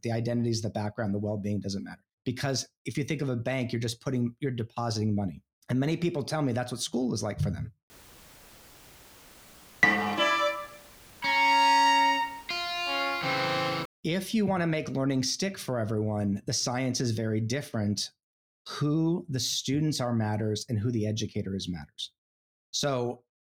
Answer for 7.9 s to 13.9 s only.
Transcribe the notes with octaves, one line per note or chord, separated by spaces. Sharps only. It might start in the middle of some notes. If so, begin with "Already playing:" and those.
G2 B6
E4 D5
C#4 A#5
F4
C#4
C#3 E3 C4